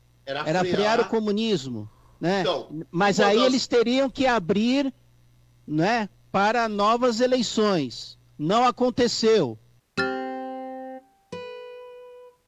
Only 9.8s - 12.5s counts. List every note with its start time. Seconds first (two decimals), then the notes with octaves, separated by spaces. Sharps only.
9.98 C4 G4 F6 A6
11.32 B4